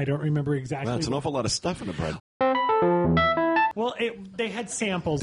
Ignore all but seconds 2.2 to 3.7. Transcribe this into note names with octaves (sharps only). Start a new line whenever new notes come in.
C4
B5
A4
F3
E2
E5
E4
A5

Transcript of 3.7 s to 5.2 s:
well, it, they had samples